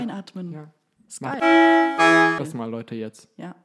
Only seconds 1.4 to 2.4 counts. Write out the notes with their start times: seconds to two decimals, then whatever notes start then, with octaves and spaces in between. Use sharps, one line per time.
1.42 C#4 E4
1.99 E3 G#4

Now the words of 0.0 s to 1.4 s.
einatmen. Ja. Ist Mach geil.